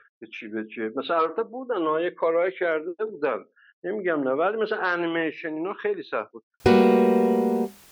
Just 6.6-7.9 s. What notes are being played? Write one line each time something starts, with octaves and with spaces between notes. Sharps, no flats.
G3 A3 A#3 F#4 B4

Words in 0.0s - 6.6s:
به چی به چیه. مثلا البته بودن یه کارهای کرده بودن. نمیگم نه ولی مثلا انیمیشن اینا خیلی سخت بود.